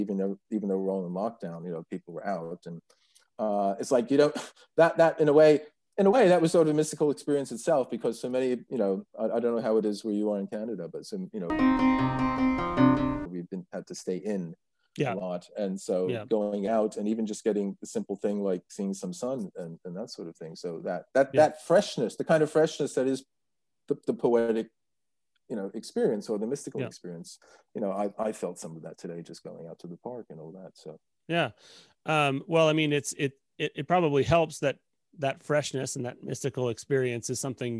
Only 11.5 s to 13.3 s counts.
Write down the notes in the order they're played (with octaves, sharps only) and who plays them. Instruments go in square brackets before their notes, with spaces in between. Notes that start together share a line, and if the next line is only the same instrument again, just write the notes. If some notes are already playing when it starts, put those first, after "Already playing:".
Already playing: [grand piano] D#4 F4
[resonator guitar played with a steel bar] C4
C4
C3
C4
C4
F3
[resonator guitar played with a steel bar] C3 [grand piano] D4
[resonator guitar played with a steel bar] C3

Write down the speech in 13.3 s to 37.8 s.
we've been had to stay in Yeah. a lot. And so Yeah. going out and even just getting the simple thing like seeing some sun and, and that sort of thing. So that that Yeah. that freshness, the kind of freshness that is the, the poetic, you know, experience or the mystical experience. You know, I, I felt some of that today just going out to the park and all that. So Yeah. Um, well, I mean, it's it, it it probably helps that that freshness and that mystical experience is something